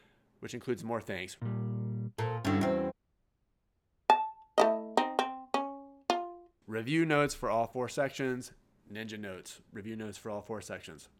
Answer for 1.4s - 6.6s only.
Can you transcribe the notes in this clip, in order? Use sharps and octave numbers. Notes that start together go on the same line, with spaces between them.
A#2 G3
A#2 A4
G2 D3 C#4 E4 F#4
E2 C4
A5
A3 E4 D#5
C4 D#4
C4
C#4
F4